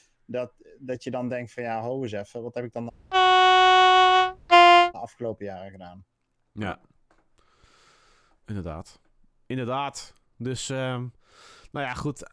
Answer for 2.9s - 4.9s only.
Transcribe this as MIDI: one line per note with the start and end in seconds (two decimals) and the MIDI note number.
3.14 4.25 66
4.52 4.82 65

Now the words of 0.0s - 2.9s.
Dat, dat je dan denkt van ja, ho eens even, wat heb ik dan de